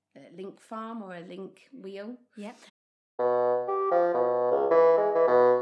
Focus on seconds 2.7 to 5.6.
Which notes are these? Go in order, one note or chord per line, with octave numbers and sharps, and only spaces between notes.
B2
G4
F3
B2
C#2
E3
G#3
E3
B2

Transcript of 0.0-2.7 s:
a link farm or a link wheel. Yep.